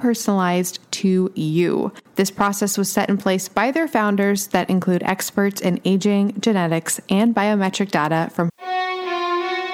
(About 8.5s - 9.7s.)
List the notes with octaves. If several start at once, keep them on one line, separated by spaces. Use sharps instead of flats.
F#4
F4
F#4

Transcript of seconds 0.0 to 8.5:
personalized to you. This process was set in place by their founders that include experts in aging, genetics, and biometric data from